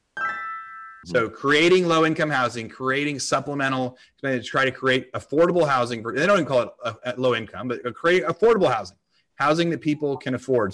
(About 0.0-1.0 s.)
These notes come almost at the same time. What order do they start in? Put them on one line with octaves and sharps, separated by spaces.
G6 E6 B6 A6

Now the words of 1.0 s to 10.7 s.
So creating low income housing, creating supplemental to try to create affordable housing. For, they don't even call it uh, uh, a, a low income, but uh, create affordable housing, housing that people can afford.